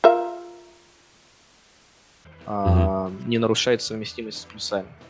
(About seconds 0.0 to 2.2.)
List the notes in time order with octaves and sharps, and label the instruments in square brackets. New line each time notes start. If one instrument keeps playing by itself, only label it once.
[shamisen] F4 A#4 E5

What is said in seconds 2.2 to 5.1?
а, не нарушает совместимость с плюсами.